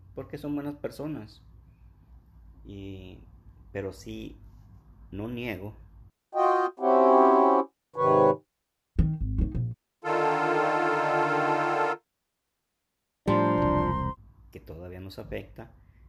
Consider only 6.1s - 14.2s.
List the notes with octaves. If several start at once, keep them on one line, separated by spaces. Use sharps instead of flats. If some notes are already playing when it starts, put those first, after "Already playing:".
F4 F#4 D#5 G5
C4 C#4 E4 F#4 G4
G#2 C3 D#3 B4 C#5
D#3
G#1
A3 D#4
A#1
D3 D#3 F4 A4
A2 F3 G3 D4 C5 A#5 C6
E1 C2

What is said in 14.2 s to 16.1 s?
que todavía nos afecta